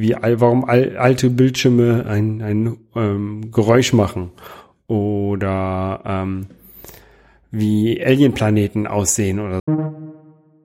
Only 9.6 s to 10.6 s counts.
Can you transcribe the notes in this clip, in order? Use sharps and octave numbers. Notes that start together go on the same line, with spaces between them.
D#3
D#3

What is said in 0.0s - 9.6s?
wie warum al, alte Bildschirme ein, ein ähm, Geräusch machen oder ähm, wie Alienplaneten aussehen oder